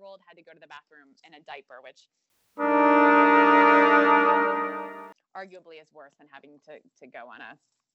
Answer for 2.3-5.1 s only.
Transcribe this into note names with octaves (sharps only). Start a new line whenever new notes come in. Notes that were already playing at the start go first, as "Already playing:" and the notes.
G3 A3 D4 D#4 A#4 D#6